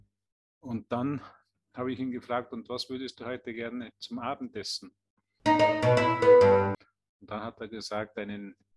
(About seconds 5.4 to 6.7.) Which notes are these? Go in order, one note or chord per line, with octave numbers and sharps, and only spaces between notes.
D#4
D#4
B2
E4
B3
G2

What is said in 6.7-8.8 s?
Und dann hat er gesagt, einen